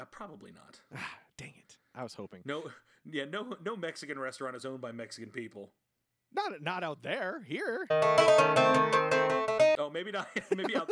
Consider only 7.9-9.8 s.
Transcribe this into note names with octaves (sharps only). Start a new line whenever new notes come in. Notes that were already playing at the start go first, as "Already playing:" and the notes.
Already playing: D#3
A3
A3 E4
D#4
D#3 C#4
A3 C4
D#3
D#3 C4
A3 C4
A3
A3
D#4